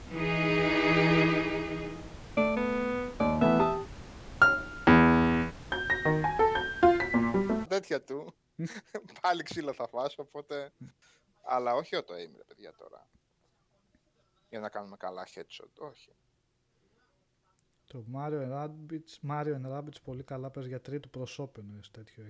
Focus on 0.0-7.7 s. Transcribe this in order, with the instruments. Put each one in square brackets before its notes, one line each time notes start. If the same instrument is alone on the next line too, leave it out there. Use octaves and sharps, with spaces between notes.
[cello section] E3 D#4 G#4
[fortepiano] A3 [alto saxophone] D5
[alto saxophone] B3
[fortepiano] D#2 [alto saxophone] D5
[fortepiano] E3 A3 B3 [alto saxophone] E5
[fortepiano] G4 A5 D#6
F6
E2
[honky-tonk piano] G6
A#6
D#3
G#5
A4
G6
F4
B6
A#2
G3
A3